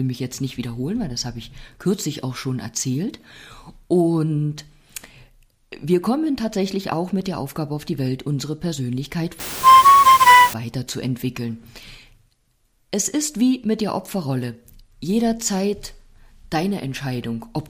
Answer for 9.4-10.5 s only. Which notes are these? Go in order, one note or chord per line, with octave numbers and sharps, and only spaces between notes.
C6
C#6
C6
C6
B5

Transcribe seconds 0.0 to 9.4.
mich jetzt nicht wiederholen, weil das habe ich kürzlich auch schon erzählt. Und wir kommen tatsächlich auch mit der Aufgabe auf die Welt, unsere Persönlichkeit